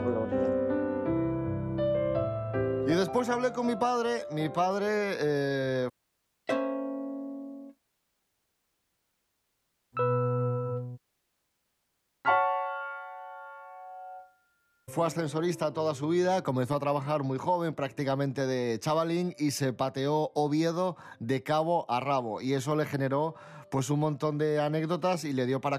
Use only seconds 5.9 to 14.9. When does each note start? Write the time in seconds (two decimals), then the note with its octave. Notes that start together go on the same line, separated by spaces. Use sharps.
6.49 A#3 C#4 C5 E5
9.97 B2 B4 E6
12.25 C#5 F#5 A5 C#6 F6 B6